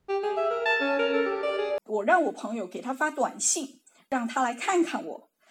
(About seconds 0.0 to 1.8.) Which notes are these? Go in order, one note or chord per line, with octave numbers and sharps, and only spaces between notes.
G4
G#4
E5
A#4
A5
C#4
A#4
A4
G4
D5
G#4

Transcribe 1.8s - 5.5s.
我让我朋友给他发短信，让他来看看我。